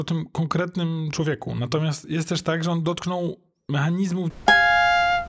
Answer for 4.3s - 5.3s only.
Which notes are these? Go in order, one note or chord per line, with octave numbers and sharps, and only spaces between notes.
F5 G#5